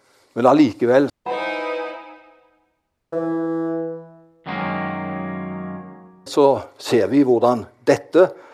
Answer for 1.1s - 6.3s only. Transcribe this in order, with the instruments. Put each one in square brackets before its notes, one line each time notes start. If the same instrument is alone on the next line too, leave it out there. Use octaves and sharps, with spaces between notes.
[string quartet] D#4 E4 G#5 [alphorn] B4 [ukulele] C5 F#5 B5
[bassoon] E3
[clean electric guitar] F#2 D#3 F#3 G#3 A#3 C#4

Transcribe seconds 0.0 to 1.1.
men allikevel